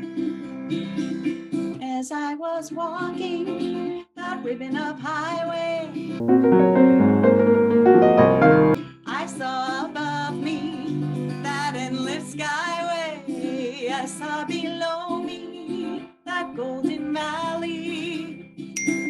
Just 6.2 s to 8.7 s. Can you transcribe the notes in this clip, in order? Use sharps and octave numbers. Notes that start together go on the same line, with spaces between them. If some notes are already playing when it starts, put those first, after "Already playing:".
Already playing: A#2
C4 F#4
A#4
F#3
C#5
C4 C5
G#2
A#3 C5
A#4
A#3
A#4
A#3
F#4
F3
D#5
C2 D#5
D#3 F5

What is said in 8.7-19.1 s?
I saw above me that endless skyway. I saw below me that golden valley.